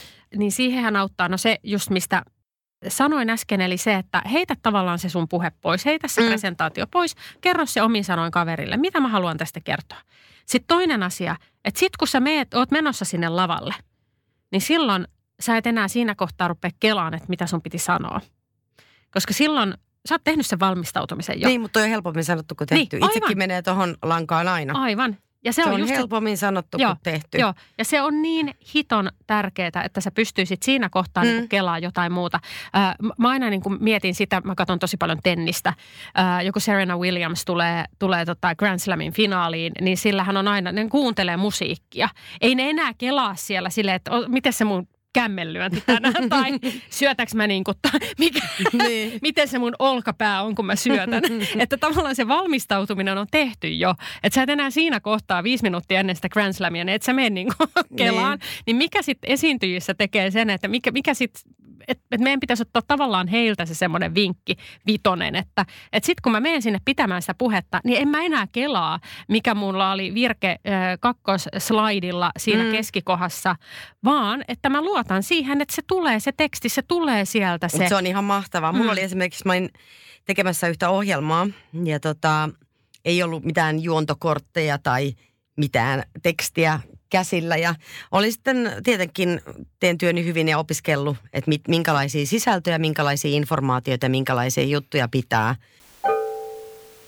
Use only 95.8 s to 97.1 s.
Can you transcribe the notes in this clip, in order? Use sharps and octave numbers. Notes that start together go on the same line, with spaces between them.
A4 B4 C#5 G5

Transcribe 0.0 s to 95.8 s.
Niin siihenhän auttaa, no se just mistä sanoin äsken, eli se, että heitä tavallaan se sun puhe pois, heitä se Mm. mm. presentaatio pois, kerro se omin sanoin kaverille, mitä mä haluan tästä kertoa. Sitten toinen asia, että sit kun sä meet, oot menossa sinne lavalle, niin silloin sä et enää siinä kohtaa rupea kelaan, että mitä sun piti sanoa. Koska silloin sä oot tehnyt sen valmistautumisen jo. Niin, mutta toi on helpommin sanottu kuin tehty. Niin, aivan. Itsekin menee tuohon lankaan aina. Aivan. Ja se, se on, on just se- helpommin sanottu Joo, kuin tehty. Joo, ja se on niin hiton tärkeää, että sä pystyisit siinä kohtaa Mm. mm. niin kelaa jotain muuta. Ää, mä aina niin kuin mietin sitä, mä katson tosi paljon tennistä. Joku Serena Williams tulee, tulee tota Grand Slamin finaaliin, niin sillähän on aina, ne kuuntelee musiikkia. Ei ne enää kelaa siellä silleen, että miten se mun kämmenlyönti tänään, tai syötäks mä niin kuin, tai mikä, Niin. miten se mun olkapää on, kun mä syötän. että tavallaan se valmistautuminen on tehty jo. Että sä et enää siinä kohtaa viisi minuuttia ennen sitä Grand Slamia, niin et sä mene niin kelaan. Niin. niin mikä sitten esiintyjissä tekee sen, että mikä, mikä sitten, että et meidän pitäisi ottaa tavallaan heiltä se semmoinen vinkki, vitonen, että et sitten kun mä menen sinne pitämään sitä puhetta, niin en mä enää kelaa, mikä mulla oli virke äh, kakkosslaidilla siinä Mm. keskikohdassa, vaan että mä luotan siihen, että se tulee, se teksti, se tulee sieltä se. Se on ihan mahtavaa. Mulla Mm. oli esimerkiksi, mä olin tekemässä yhtä ohjelmaa ja tota, ei ollut mitään juontokortteja tai mitään tekstiä käsillä. Ja olin sitten tietenkin, teen työni hyvin ja opiskellut, että mit, minkälaisia sisältöjä, minkälaisia informaatioita, minkälaisia juttuja pitää,